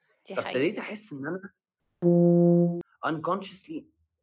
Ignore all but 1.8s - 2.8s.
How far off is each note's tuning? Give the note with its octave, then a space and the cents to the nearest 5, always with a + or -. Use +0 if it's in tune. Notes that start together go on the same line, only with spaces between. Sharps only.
F3 -20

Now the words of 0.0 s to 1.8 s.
فابتديت أحس إن أنا